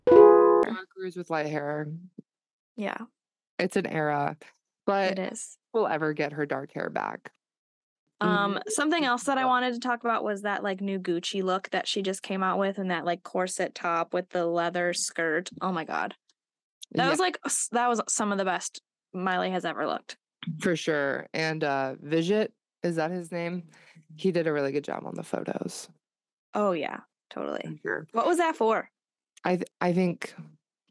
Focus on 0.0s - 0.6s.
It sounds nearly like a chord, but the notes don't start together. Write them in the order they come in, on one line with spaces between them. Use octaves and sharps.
B4 F4 G#4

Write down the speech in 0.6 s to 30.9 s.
dark roots with light hair. Yeah, It's an era. But it is. we'll ever get her dark hair back. Um, Mhm. something else that I wanted to talk about was that like new Gucci look that she just came out with and that like corset top with the leather skirt. Oh my god. That Yeah, was like that was some of the best Miley has ever looked. for sure. And uh Vijat, is that his name? He did a really good job on the photos. Oh yeah, totally. Sure. What was that for? I th- I think